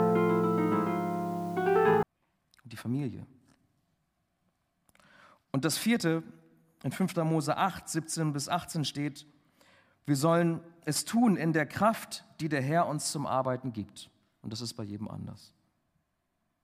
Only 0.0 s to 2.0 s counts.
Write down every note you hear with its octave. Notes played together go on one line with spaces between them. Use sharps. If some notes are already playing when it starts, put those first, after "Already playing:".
Already playing: A2 F3 A4
F4
E4
E4
D#4
G#2 F3 E4
F4
F#4
G4
A4
A2 E3 G#4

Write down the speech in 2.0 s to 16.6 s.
und die Familie. Und das vierte, in 5. Mose 8, 17 bis 18 steht, wir sollen es tun in der Kraft, die der Herr uns zum Arbeiten gibt. Und das ist bei jedem anders.